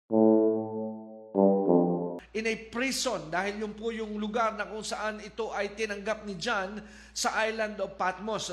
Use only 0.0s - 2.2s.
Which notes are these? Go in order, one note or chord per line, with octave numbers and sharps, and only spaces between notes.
A2
G2
F2